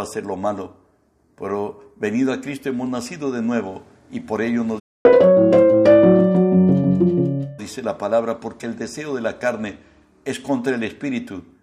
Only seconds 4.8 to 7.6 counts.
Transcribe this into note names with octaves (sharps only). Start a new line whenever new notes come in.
B4
C5
F#3 C#5
A2
A2 C5
A2
A2 D5
F#3
F#3
F#3
F#2
C#3
F#2
F3
C#3